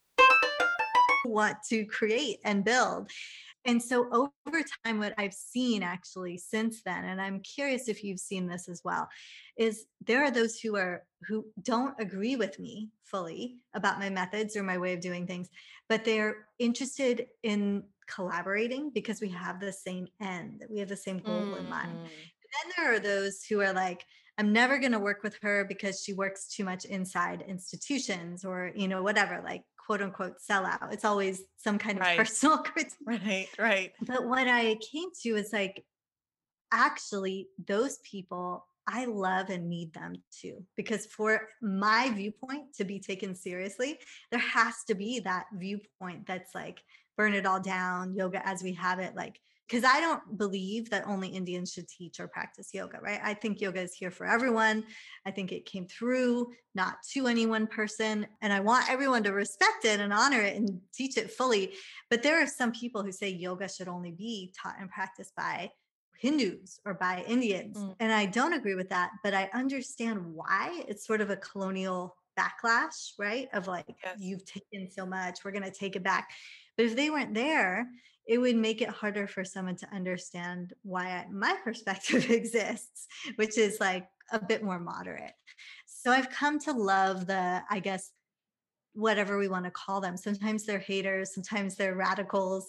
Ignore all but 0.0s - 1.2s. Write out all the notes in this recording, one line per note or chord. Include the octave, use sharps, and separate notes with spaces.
C5
E6
D5
F5
A5
B5
C#6